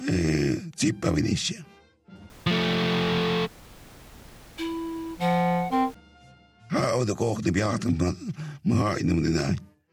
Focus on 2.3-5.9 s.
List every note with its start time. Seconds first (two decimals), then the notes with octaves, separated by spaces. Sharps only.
2.47 F3 A3
4.58 E4
5.20 F3 F#5
5.71 C4 A#4